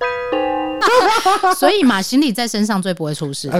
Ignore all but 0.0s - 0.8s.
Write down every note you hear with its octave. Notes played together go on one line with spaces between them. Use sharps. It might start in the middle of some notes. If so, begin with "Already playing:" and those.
B4 B5 D#6 G6 B6 D#7
D#4 C5 G5 G#5 F7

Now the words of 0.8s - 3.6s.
所以嘛，行李在身上最不会出事 啊。